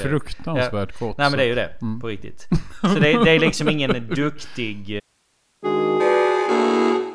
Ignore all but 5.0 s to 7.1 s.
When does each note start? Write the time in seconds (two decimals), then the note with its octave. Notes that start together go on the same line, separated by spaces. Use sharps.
5.63 D#3 G#3 D4 F#4 G#4
6.00 F3 B4 D5
6.48 A2 A#3 D4 E4 F#4